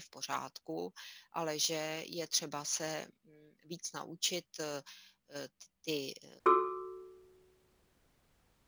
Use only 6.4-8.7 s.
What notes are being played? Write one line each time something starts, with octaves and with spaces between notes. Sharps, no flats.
F#4 A4 D6 E6